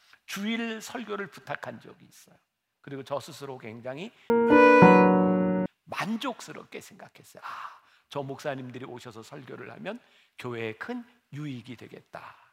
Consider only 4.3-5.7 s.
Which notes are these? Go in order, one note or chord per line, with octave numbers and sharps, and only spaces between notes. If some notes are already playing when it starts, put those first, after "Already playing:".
Already playing: A#3
D4 B4
F#3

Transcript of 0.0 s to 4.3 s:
주일 설교를 부탁한 적이 있어요. 그리고 저 스스로 굉장히